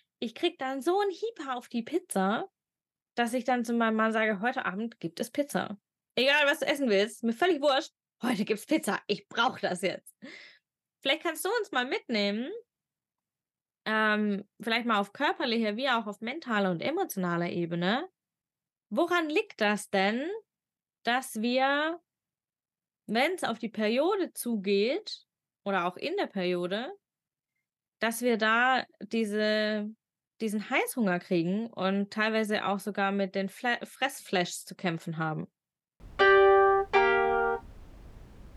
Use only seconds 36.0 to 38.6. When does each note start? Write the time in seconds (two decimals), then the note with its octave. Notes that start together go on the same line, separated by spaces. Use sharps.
36.19 G4 D5 G5
36.94 A#3 G4 A#4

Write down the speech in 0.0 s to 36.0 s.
Ich krieg dann so einen Hieb auf die Pizza, dass ich dann zu meinem Mann sage, heute Abend gibt es Pizza. Egal, was du essen willst, mir völlig wurscht. Heute gibt's Pizza. Ich brauche das jetzt. Vielleicht kannst du uns mal mitnehmen, ähm, vielleicht mal auf körperlicher wie auch auf mentaler und emotionaler Ebene, woran liegt das denn, dass wir, wenn es auf die Periode zugeht oder auch in der Periode, dass wir da diese, diesen Heißhunger kriegen und teilweise auch sogar mit den Fle Fressflashs zu kämpfen haben?